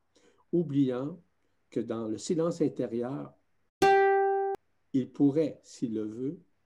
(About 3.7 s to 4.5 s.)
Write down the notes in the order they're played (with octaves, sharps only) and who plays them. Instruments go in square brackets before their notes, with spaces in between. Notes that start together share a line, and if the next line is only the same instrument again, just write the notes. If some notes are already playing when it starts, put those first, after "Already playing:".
[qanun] G4